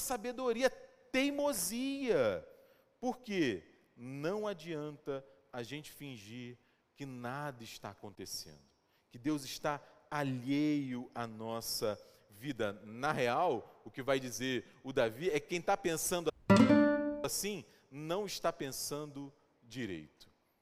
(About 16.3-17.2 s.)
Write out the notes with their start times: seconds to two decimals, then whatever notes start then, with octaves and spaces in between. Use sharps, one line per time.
16.50 G3
16.59 C4
16.69 D4